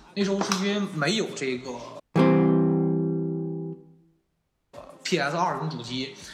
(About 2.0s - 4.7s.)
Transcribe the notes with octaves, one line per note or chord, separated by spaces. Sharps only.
E3 G3 C4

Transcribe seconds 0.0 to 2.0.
那时候是因为没有这个